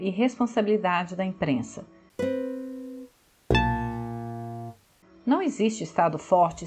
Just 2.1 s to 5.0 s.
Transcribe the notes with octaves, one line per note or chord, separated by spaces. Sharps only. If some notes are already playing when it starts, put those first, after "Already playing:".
C4 B4
B1 A#2 A5